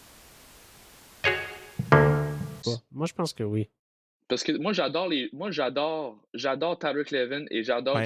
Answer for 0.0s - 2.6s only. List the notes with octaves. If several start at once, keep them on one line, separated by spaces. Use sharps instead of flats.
F#4 G#4 C#5 D#5
D2 D3 A#3